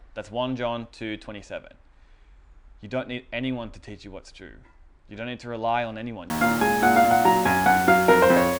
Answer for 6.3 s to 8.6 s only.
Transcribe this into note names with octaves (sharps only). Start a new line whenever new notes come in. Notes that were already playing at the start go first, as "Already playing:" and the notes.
Already playing: D#2
A#2 F5
G#3 G#5
A#2 F#5
F5
A#2
F#5
F#3 A#5
F#2 G#5
F#2 F#5
F#3 F5
F2 A#4
C5
F2
C#5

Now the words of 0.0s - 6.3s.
That's 1 John 2 27. You don't need anyone to teach you what's true. You don't need to rely on anyone.